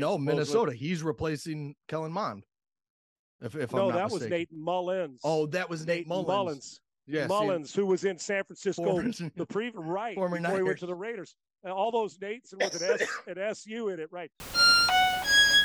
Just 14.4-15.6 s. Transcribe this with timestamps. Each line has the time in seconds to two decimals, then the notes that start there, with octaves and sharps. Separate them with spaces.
14.56 F6
14.92 F#5
15.25 G#6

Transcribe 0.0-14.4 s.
Uh, no, Minnesota. He's replacing Kellen Mond. If, if no, that mistaken. was Nate Mullens. Oh, that was Nate, Nate Mullens. Mullens. Yes, Mullens, who was in San Francisco former, the pre right former before Niners. he went to the Raiders. And all those Nates and with an, S, an SU in it, right?